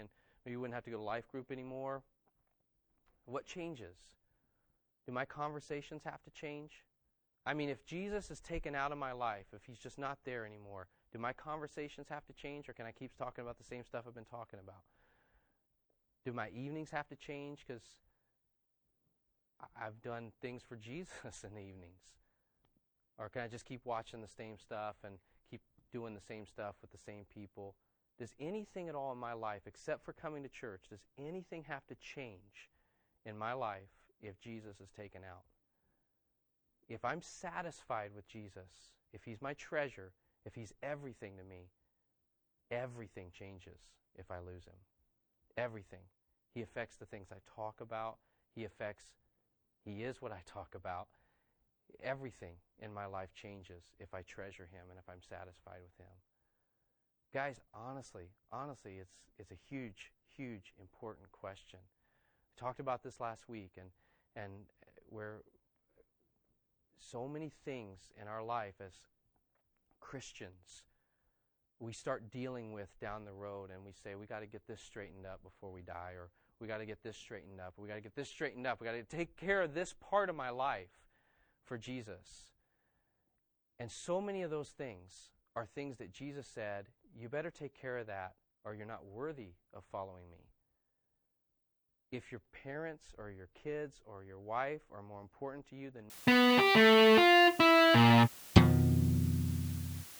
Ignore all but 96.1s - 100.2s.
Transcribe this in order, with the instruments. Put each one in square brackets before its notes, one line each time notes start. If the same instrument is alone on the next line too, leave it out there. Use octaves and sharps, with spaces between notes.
[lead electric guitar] B3
G4
A3
F4
E4
A#2
[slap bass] F2 B2 D#3 F3